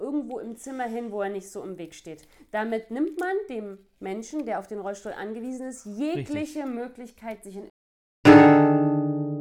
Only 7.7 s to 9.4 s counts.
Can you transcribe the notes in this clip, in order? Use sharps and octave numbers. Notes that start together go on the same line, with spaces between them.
D3 D#3 G#4 A4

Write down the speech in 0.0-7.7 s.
irgendwo im Zimmer hin, wo er nicht so im Weg steht. Damit nimmt man dem Menschen, der auf den Rollstuhl angewiesen ist, jegliche Möglichkeit, sich in